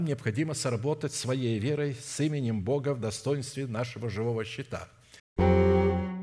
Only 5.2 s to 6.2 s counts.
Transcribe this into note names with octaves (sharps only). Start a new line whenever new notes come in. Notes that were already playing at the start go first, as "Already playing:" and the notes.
F2 F#3 C4 G4